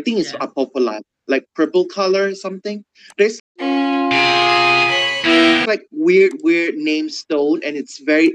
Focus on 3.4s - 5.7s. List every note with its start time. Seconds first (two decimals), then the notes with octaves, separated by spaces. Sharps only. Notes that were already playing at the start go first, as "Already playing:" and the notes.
3.59 C#4 F4
4.11 C3 G#4 D#6
4.87 C#5 B5
5.24 E2 A#3 B3 E4 G5